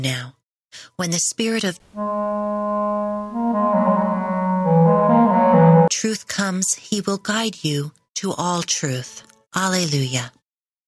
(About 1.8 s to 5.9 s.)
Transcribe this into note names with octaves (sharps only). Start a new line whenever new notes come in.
G#3
A#3
G#3
F#3
G#3
F#3
E3
G#3
A#3
G#3
F#3
E3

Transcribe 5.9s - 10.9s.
truth comes, he will guide you to all truth. Alleluia.